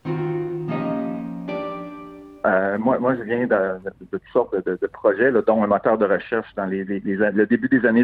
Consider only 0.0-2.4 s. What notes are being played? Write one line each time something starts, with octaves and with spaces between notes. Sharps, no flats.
D#3 C4 F4 F#4
F3 A#3 C#4 D#4 G4 D#5
D4 G4 D5